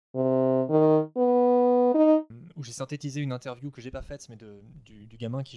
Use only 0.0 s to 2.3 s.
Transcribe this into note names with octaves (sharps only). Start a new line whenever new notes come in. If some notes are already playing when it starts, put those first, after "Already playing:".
C3
D#3
B3
D#4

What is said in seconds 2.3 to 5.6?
où j'ai synthétisé une interview que j'ai pas faite, mais de, du, du gamin qui